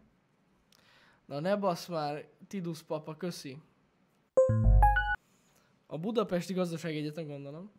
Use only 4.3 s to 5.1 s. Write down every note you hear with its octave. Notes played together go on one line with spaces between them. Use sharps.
C5
A2
G1
G#5
F#6